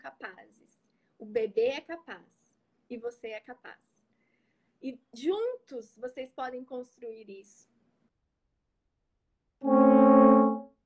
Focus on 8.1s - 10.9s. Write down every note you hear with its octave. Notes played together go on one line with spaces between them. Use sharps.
A3 C4 C#4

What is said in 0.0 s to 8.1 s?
capazes. O bebê é capaz e você é capaz. E juntos vocês podem construir isso.